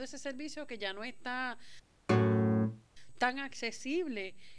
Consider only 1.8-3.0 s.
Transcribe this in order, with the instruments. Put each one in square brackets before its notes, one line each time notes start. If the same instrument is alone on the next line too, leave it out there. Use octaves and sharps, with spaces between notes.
[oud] F#2 A2 F#4